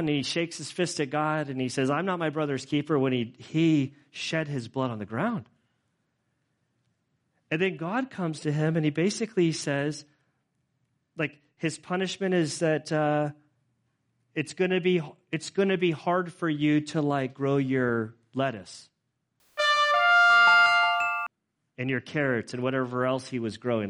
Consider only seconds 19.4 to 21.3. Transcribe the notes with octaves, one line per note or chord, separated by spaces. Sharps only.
D5 F6
D6
F5 D6
D6
D6
A5
F6
A5
E7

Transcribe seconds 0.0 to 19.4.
And he shakes his fist at God and he says, I'm not my brother's keeper when he, he shed his blood on the ground. And then God comes to him and he basically says, like, his punishment is that, uh, it's gonna be, it's gonna be hard for you to like grow your lettuce